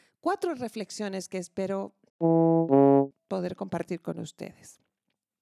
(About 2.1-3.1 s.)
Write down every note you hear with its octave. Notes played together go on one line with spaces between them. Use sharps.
E3
C#3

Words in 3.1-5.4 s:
poder compartir con ustedes.